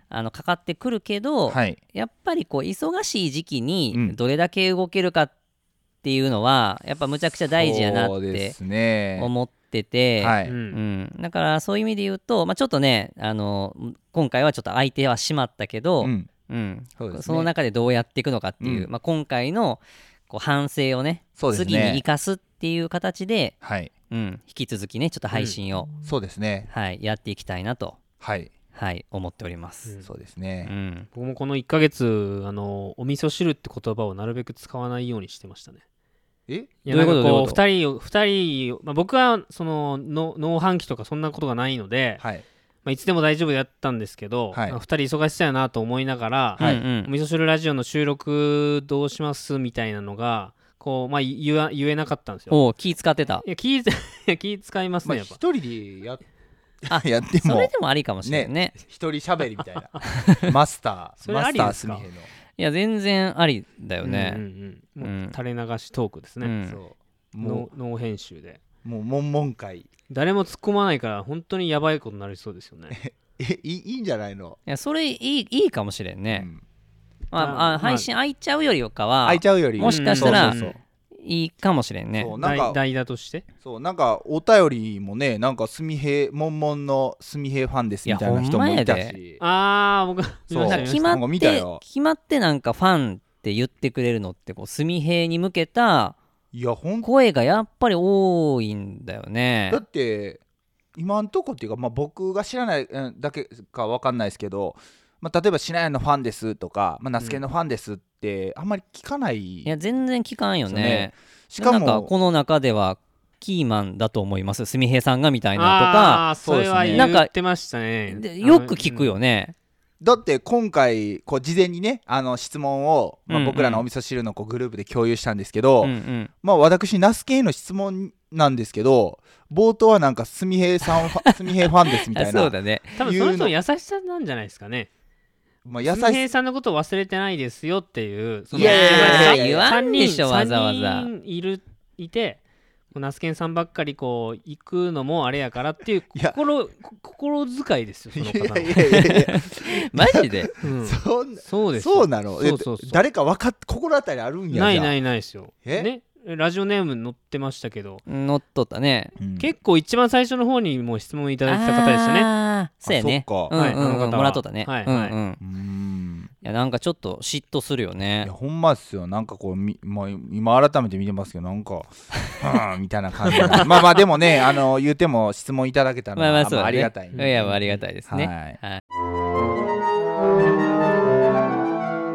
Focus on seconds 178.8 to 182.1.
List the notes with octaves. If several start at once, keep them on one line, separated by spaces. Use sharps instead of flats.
F2 B5
F3 B5
A#2 C6
G#3 B5
A#5
G#3
A#5
E3
G3
D#3 A5
G#3 A#5
G3 A5
C3
A3 A5
G5
E3
F#5
A3 G5
F#5
E3 F5